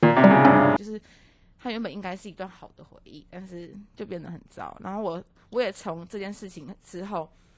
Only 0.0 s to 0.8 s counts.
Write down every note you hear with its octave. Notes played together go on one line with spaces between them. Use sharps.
A#2 D#3
C3
G3
C#3
G2 C#4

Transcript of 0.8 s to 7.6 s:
就是他原本应该是一段好的回忆，但是就变得很糟。然后我我也从这件事情之后，